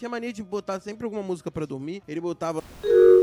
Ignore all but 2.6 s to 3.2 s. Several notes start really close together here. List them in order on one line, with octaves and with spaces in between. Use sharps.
G#4 A#4 F#4